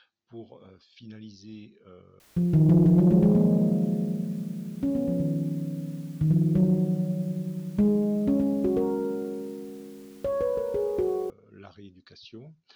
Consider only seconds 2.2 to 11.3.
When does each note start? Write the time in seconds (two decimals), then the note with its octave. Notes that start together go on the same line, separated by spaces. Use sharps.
2.37 F3
2.53 D#3
2.69 F3
2.86 F3
2.98 F#3
3.11 G#3
3.23 G#3
3.35 A#3
4.83 C#4
4.95 B3
5.08 F3
5.20 D#3
6.21 D#3
6.31 F3
6.55 F#3
7.79 G#3
8.28 C#4
8.40 C#4
8.64 F#4
8.77 A#4
10.24 C#5
10.41 B4
10.57 A#4
10.74 G#4
10.99 F#4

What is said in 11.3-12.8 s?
la rééducation,